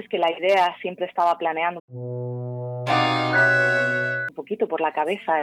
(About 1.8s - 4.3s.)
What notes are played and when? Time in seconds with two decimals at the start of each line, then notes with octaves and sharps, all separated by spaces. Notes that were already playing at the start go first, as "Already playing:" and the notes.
1.90 B2
2.87 C3 D#4 D5 F5 F#5
3.33 C#5 E5 F#6 G#6 B6